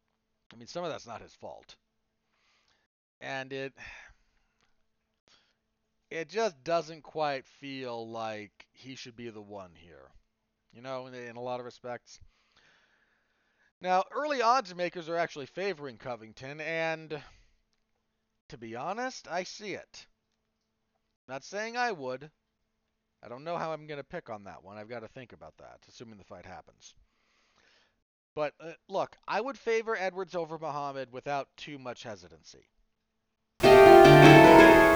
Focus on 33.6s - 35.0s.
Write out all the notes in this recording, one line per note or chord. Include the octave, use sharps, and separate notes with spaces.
A3 G4 D#5 F5
F4
D3 G5 A5
F#3 G#3 E4 A4
A#4 B4
G#4 A4 C5 C#5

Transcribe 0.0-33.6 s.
I mean, some of that's not his fault. And it it just doesn't quite feel like he should be the one here. You know, in, a lot of respects. Now, early odds makers are actually favoring Covington, and to be honest, I see it. Not saying I would. I don't know how I'm going to pick on that one. I've got to think about that, assuming the fight happens. But uh, look, I would favor Edwards over Muhammad without too much hesitancy.